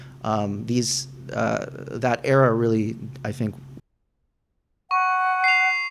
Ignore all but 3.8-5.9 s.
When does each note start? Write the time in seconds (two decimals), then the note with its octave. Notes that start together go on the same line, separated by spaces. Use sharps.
4.91 F#5 C#6
5.44 C7 F7